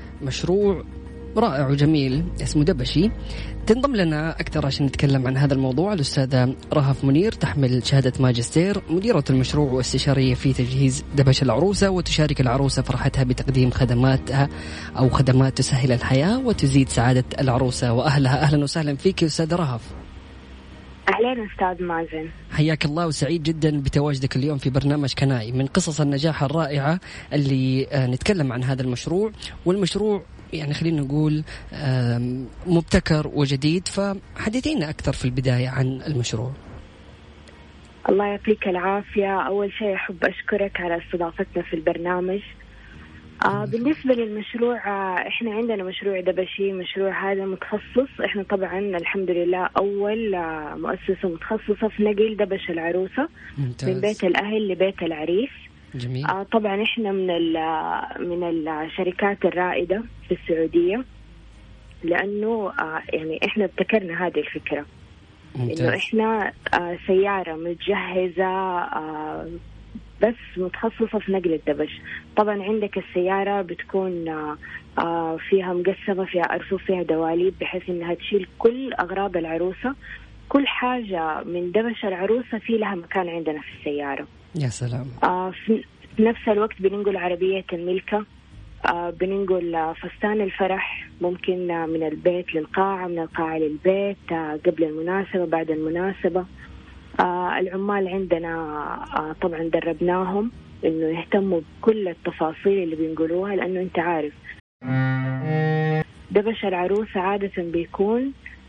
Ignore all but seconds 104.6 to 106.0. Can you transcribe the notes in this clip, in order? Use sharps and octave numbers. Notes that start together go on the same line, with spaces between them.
C3
D#3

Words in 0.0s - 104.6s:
مشروع رائع وجميل اسمه دبشي تنضم لنا أكثر عشان نتكلم عن هذا الموضوع الأستاذة رهف منير تحمل شهادة ماجستير مديرة المشروع واستشارية في تجهيز دبش العروسة وتشارك العروسة فرحتها بتقديم خدماتها أو خدمات تسهل الحياة وتزيد سعادة العروسة وأهلها أهلا وسهلا فيك أستاذة رهف. أهلين أستاذ مازن. حياك الله وسعيد جدا بتواجدك اليوم في برنامج كناي من قصص النجاح الرائعة اللي آه، نتكلم عن هذا المشروع والمشروع يعني خلينا نقول مبتكر وجديد. فحدثينا أكثر في البداية عن المشروع. الله يعطيك العافية. أول شيء أحب أشكرك على استضافتنا في البرنامج. آه بالنسبة للمشروع آه إحنا عندنا مشروع دبشي مشروع هذا متخصص. إحنا طبعا الحمد لله أول آه مؤسسة متخصصة في نقل دبش العروسة من ممتاز بيت الأهل لبيت العريس. جميل. آه طبعا إحنا من ال- من الشركات الرائدة في السعودية لأنه آه يعني إحنا ابتكرنا هذه الفكرة. إنه ممتاز. إحنا آه سيارة متجهزة آه بس متخصصة في نقل الدبش. طبعا عندك السيارة بتكون آه آه فيها مقسمة فيها ارفف فيها دواليب بحيث إنها تشيل كل أغراض العروسة. كل حاجة من دبش العروسة في لها مكان عندنا في السيارة. يا سلام. آه، في نفس الوقت بننقل عربية الملكة بننقل فستان الفرح ممكن من البيت للقاعة من القاعة للبيت قبل المناسبة بعد المناسبة. العمال عندنا طبعا دربناهم. إنه يهتموا بكل التفاصيل اللي بينقلوها لأنه أنت عارف